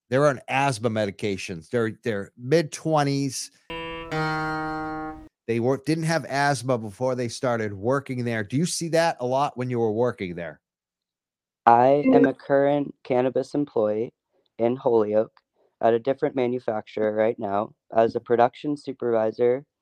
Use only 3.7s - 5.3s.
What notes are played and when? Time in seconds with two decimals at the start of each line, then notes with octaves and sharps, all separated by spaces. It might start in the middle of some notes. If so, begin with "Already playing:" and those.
Already playing: E3
4.12 D#3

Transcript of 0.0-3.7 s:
They're on asthma medications. They're they're mid twenties.